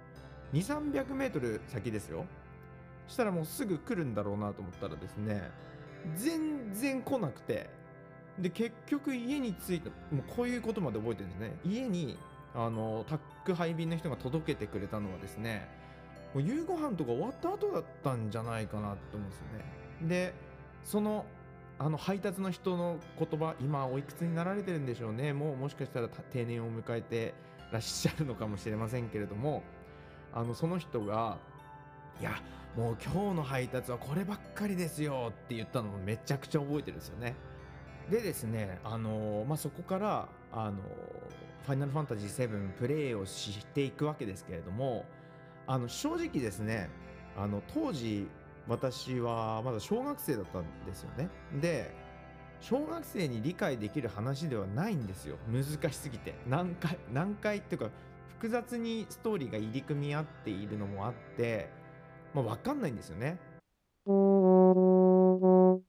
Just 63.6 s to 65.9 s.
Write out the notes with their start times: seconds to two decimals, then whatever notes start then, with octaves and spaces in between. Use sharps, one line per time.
64.08 G3
64.41 F#3
64.74 F#3
65.41 F#3